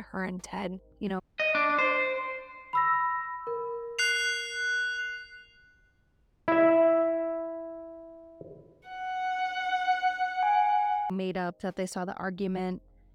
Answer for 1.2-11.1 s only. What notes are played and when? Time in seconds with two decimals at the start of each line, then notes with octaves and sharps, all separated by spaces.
1.40 D#5
1.55 D4
1.79 C5
2.73 B5 E6 A#6
3.47 A#4
3.99 F#6 C7 F7
6.48 E4 E5
8.89 F#5
10.43 G#5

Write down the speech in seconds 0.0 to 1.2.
her and Ted, you know,